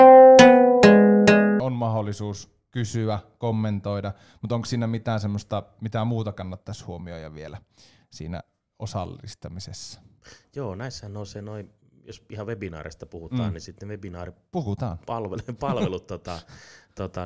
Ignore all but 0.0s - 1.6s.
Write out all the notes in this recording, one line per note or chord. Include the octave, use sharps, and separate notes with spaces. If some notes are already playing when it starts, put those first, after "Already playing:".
Already playing: C4
B3
G#3
G#3